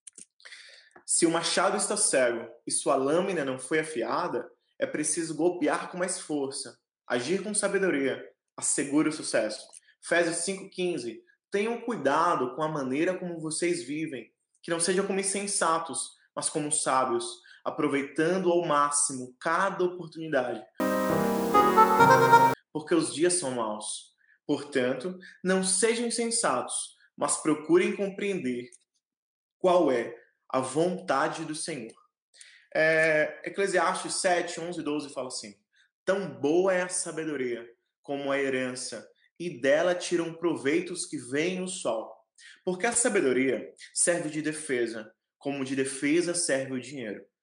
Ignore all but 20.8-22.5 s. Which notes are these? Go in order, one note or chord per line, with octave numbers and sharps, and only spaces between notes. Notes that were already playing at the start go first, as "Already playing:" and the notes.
Already playing: G3 C4 D#4
E3 G3 A#3
G3 A#3 C#4 F#4 G#4 B4
A4
C3 D#3 F#3 A#4
C5
A#4
A#4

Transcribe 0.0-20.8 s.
Se o machado está cego e sua lâmina não foi afiada, é preciso golpear com mais força, agir com sabedoria, assegura o sucesso. Efésios 5,15. Tenham cuidado com a maneira como vocês vivem, que não sejam como insensatos, mas como sábios, aproveitando ao máximo cada oportunidade,